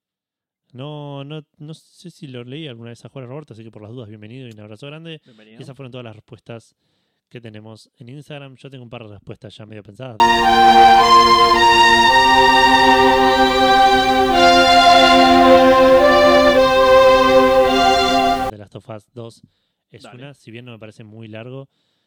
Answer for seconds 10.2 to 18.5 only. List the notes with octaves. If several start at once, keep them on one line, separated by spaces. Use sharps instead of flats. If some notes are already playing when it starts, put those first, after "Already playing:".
Already playing: A#3 F4 A#5
G5
C6
A#5
C4 G4 A#5
G5
C4 F4 F5
C5
D5
C4 G4 C5
F5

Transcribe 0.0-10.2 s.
No, no, no sé si lo leí alguna vez a Juárez Roberto, así que por las dudas, bienvenido y un abrazo grande. Bienvenido. Y esas fueron todas las respuestas que tenemos en Instagram. Yo tengo un par de respuestas ya medio pensadas.